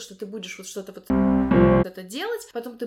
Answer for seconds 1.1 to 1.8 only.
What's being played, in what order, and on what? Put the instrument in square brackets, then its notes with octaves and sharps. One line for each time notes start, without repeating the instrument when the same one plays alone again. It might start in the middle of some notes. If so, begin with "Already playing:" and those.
Already playing: [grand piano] C2 C3 G3 C4
C2 A#2 F3 C4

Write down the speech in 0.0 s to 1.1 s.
что что ты будешь вот что-то вот